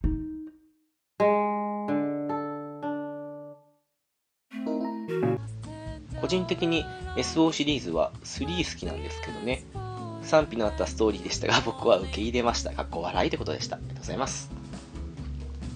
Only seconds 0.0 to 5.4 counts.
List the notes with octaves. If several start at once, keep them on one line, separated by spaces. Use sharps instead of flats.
D#4
G#3
D3
A4
D4
A3 C4
D#4 E4 A#4
E4 A#5
E3 F#4 A#4
A#2 C#3 E4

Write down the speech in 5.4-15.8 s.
個人的に SO シリーズは3好きなんですけどね。賛否のあったストーリーでしたが、僕は受け入れました。かっこ笑いってことでした。ありがとうございます。